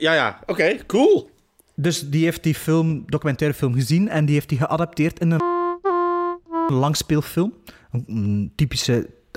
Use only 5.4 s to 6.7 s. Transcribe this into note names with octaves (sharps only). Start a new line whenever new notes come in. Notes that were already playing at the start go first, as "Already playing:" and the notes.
Already playing: F4
G4
F4
E4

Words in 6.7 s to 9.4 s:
langspeelfilm. Een, typische...